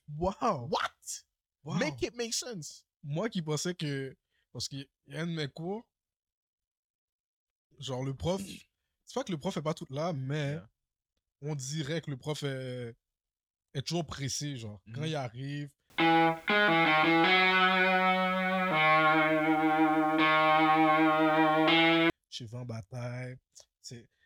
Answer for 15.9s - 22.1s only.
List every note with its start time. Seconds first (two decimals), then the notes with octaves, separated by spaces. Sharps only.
16.00 E3
16.50 G#3
16.68 E3
16.86 D#3
17.05 E3
17.24 F#3
18.71 D#3
20.19 D#3
21.67 E3